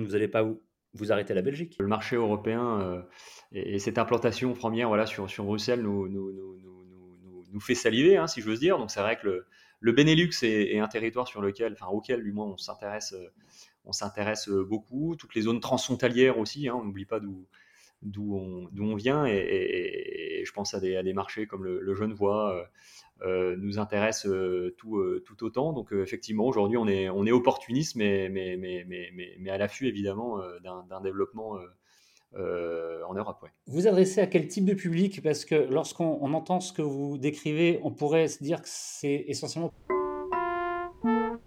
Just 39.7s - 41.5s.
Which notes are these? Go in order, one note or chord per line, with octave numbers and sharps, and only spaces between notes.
D4 F#4
F4 B5
A#3 A4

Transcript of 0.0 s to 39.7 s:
Vous n'allez pas vous, vous arrêter à la Belgique? Le marché européen et, cette implantation première voilà, sur, sur Bruxelles nous, nous, nous, nous, fait saliver, hein, si je veux dire. Donc c'est vrai que le, le Benelux est, un territoire sur lequel, enfin auquel du moins on s'intéresse, euh, on s'intéresse euh, beaucoup. Toutes les zones transfrontalières aussi, hein, on n'oublie pas d'où d'où on, on, vient et, je pense à des, à des, marchés comme le, le Genevois euh, nous intéressent tout, tout autant. Donc effectivement, aujourd'hui, on est, on est opportuniste, mais, mais, mais, mais, mais, à l'affût évidemment d'un développement euh, en Europe. Vous adressez à quel type de public? Parce que lorsqu'on entend ce que vous décrivez, on pourrait se dire que c'est essentiellement